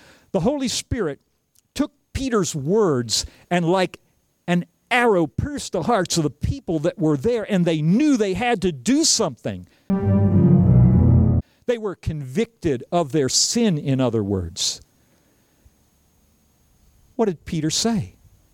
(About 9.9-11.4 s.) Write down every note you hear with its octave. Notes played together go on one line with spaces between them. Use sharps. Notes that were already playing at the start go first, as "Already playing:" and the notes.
Already playing: G3
G#1 G2
F#1 F#2 C#3 F3
B1 B2 E3
F1 E2 B2